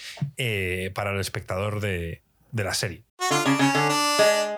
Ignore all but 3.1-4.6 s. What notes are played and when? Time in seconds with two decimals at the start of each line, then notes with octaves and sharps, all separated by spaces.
3.21 F#4
3.30 D3 F4
3.45 C#3 D4
3.59 C#3 C#4
3.75 D3
3.89 D4
4.19 G#3